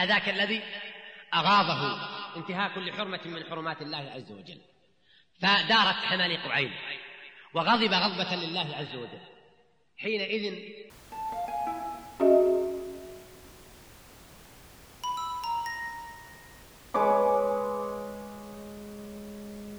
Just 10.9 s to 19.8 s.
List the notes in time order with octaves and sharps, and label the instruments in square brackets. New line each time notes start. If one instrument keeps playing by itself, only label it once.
[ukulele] A5
F5
G#5
E4
[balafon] C#4 F#4 G#4 D#5 E5
[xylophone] B5
E6
A#5
A#6
[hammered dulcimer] G#3 B4 C#5 D6